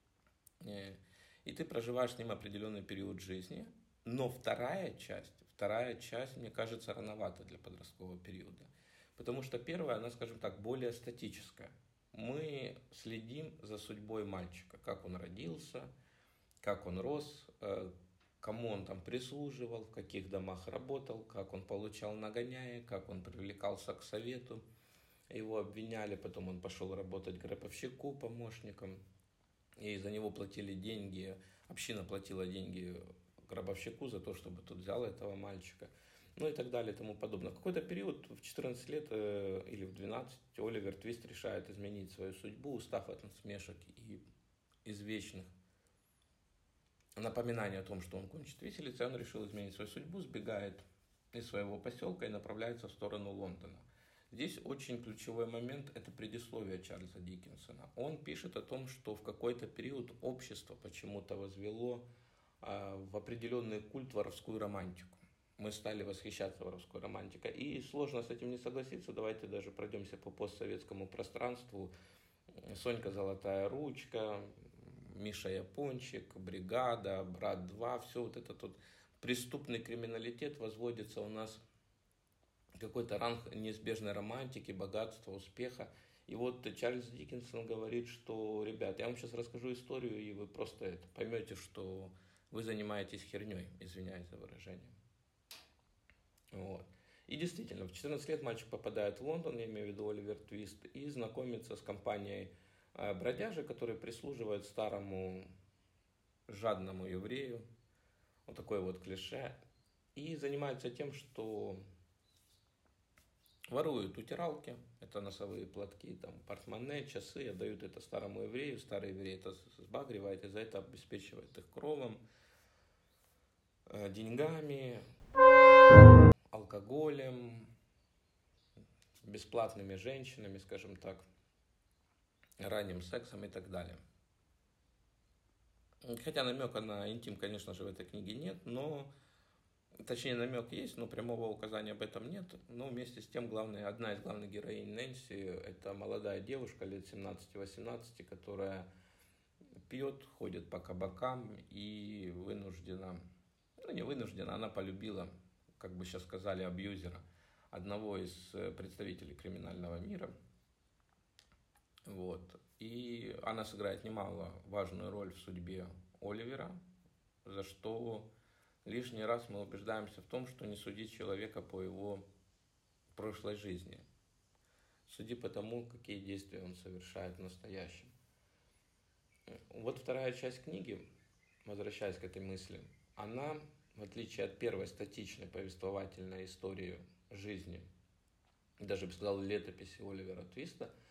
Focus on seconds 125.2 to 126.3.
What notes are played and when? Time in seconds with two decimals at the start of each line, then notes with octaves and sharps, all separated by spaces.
125.36 C#4 C5
125.91 E2 A2 D#3